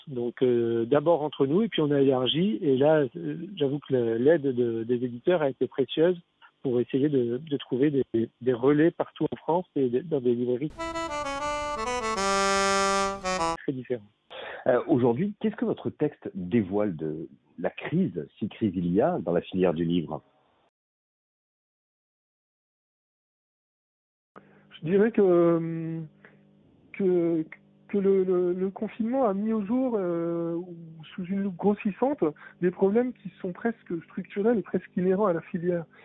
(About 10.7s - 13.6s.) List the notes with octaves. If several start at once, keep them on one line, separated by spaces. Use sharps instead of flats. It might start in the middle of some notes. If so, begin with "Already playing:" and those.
E4
E4
D4
C#4
D4
A3
B3
A3
G3
F#3
E3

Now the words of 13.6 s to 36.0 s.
très différentes. Aujourd'hui, qu'est-ce que votre texte dévoile de la crise, si crise il y a, dans la filière du livre? Je dirais que, que que le, confinement a mis au jour, euh, sous une loupe grossissante, des problèmes qui sont presque structurels et presque inhérents à la filière.